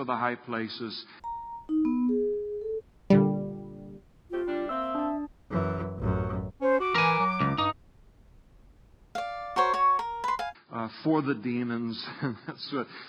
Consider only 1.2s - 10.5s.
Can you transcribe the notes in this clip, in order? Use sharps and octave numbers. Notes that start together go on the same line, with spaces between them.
A#5
D#4
B3
G#4
A4
A#2 D3 G3
A3 C4 F4 G4
G3 D4
A#3 C4 E5 E6
D4 A5
F#2 E3
A1 F#2
C#4 C5
F#4 D6
E3 A#4 G#5
F#3
C#2
G2 D#4
D5 F5
F#4 A#4 C5 C#5
F#4 C#5
A#4
B4 C6
F5 G#5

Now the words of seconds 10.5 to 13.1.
uh, for the demons. that's what